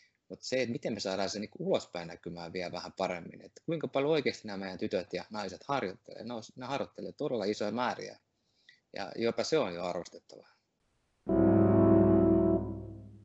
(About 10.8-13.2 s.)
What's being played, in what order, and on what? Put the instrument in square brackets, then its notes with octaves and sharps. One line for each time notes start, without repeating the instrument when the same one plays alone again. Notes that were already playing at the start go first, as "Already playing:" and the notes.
[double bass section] C2 G#2 [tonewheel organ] F#3 E4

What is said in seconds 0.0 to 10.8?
mutta se, että miten me saadaan se niin ulospäin näkymään vielä vähän paremmin, että kuinka paljon oikeasti nämä meidän tytöt ja naiset harjoittelee. Ne, on, ne harjoittelee todella isoja määriä ja jopa se on jo arvostettavaa.